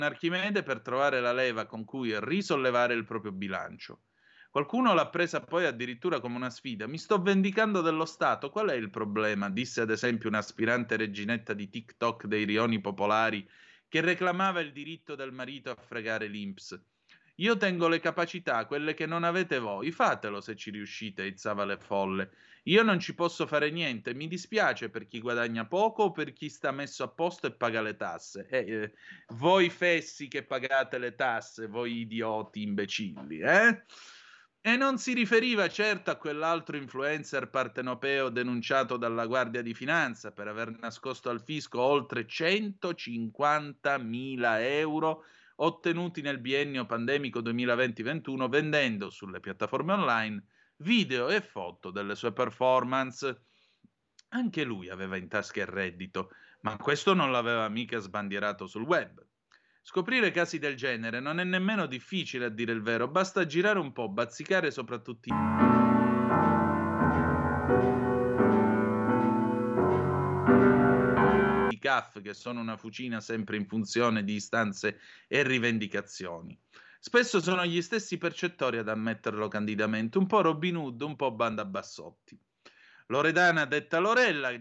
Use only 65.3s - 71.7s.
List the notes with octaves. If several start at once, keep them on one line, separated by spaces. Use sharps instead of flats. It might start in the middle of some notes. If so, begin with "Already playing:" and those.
Already playing: F#2 D3 A3 C#4
B2 A3 D4
G1 F#2 E3 A3 D4
F#1 E2 D3
B2 G3 B3 F#4 B4
A2 G3 B3 D4 A4
B2 A3 E4 B4
G1 F#2 C#3 F#3
C#2 B2 G3 B3 D4
D2 D3 G3 B3